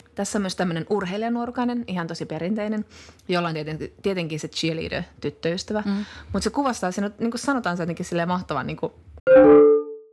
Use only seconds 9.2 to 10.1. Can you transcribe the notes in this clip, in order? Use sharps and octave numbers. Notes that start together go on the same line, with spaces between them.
C5
D4
A4